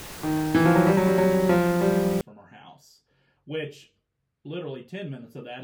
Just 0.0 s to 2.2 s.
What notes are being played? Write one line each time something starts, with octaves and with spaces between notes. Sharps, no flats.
D#3
E3
F3
F#3
G3
F#3
G3
F#3
F3
G3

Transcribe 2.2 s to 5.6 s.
from our house, which literally 10 minutes of that